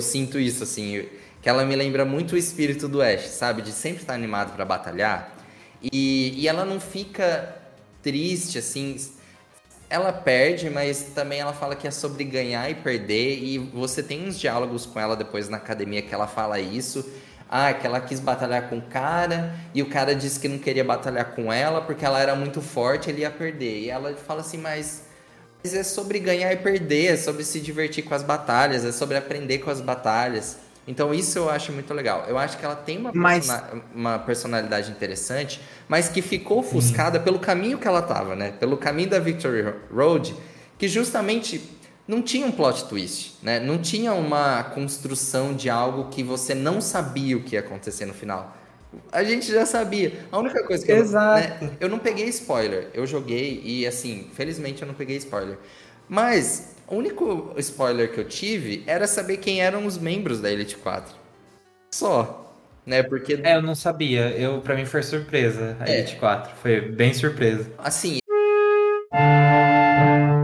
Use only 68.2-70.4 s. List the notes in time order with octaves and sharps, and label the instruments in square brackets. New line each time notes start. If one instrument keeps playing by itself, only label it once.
[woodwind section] G#4
[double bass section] D3 [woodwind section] F5 A5
[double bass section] D3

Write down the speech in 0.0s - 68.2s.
sinto isso, assim, que ela me lembra muito o espírito do Ash, sabe? De sempre estar animado para batalhar. E, e ela não fica triste, assim. Ela perde, mas também ela fala que é sobre ganhar e perder. E você tem uns diálogos com ela depois na academia que ela fala isso. Ah, que ela quis batalhar com o cara e o cara disse que não queria batalhar com ela porque ela era muito forte, ele ia perder. E ela fala assim, mas, mas é sobre ganhar e perder, é sobre se divertir com as batalhas, é sobre aprender com as batalhas. Então isso eu acho muito legal. Eu acho que ela tem uma, mas... persona uma personalidade interessante, mas que ficou ofuscada pelo caminho que ela tava, né? Pelo caminho da Victory Road, que justamente não tinha um plot twist, né? Não tinha uma construção de algo que você não sabia o que ia acontecer no final. A gente já sabia. A única coisa que Exato. eu, né, eu não peguei spoiler. Eu joguei e assim, felizmente eu não peguei spoiler. Mas o único spoiler que eu tive era saber quem eram os membros da Elite 4. Só. Né? Porque. É, eu não sabia. Eu, pra mim foi surpresa a é. Elite 4. Foi bem surpresa. Assim,